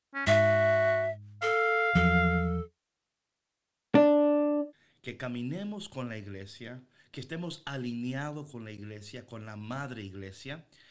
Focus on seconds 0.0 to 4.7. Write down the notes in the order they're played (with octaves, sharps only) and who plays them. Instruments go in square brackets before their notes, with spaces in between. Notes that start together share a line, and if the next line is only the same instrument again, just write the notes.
[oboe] C#4
[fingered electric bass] G#2 [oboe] F#4 [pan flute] E5
[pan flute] A4 [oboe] F5
[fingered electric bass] E2 F3 F#3 [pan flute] A4
[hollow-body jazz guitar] D4